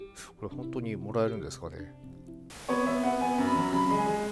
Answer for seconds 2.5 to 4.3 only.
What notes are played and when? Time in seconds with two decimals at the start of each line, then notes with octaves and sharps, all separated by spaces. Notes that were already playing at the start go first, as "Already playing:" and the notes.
2.69 B3 C#5
2.86 B3 E5
3.03 B3 F#5
3.21 B3 G#5
3.38 F#2
3.47 B5
3.56 F#3
3.72 C#3 B5
3.87 G#3 B5
3.98 G#5
4.06 G#3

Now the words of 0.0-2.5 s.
これ本当にもらえるんですかね。